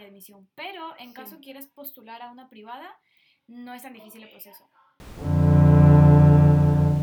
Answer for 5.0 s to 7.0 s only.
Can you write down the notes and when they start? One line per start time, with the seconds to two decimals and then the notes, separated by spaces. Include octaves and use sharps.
5.22 F2 D3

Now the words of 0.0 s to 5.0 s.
de admisión. Pero en caso quieres postular a una privada, no es tan difícil el proceso.